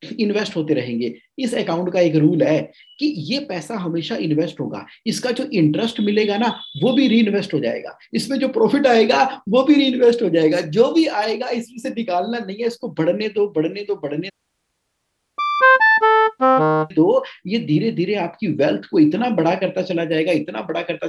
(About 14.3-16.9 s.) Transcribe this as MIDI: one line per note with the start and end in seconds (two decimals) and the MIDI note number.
15.39 15.60 86
15.62 15.75 72
15.80 15.97 81
16.02 16.26 69
16.41 16.58 60
16.58 16.82 51